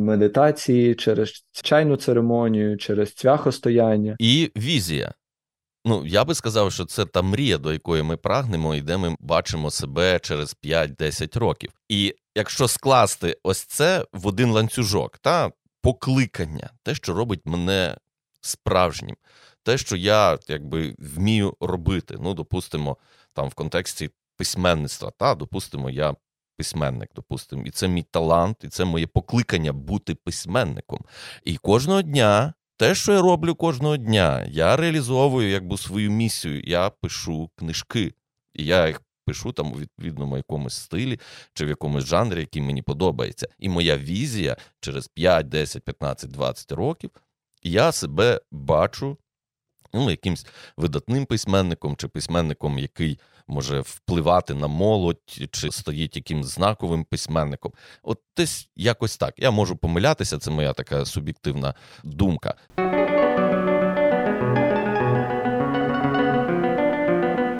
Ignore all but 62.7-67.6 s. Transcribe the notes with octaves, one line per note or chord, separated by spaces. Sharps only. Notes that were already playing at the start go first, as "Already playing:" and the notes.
F#3 F#4
D4 G#4
D4
C#5
B3
F#3 D5
F#3
D4
F#3
D4
B3
G#3
B2
D4 G#5
G#3
A5
G#3
B2 G#5
B3
B3
B3
C#3
B3 F#5
C#3
F#5
C#3
B3 F#5
B3
F3
B3
D4
D4
F3
B3
B3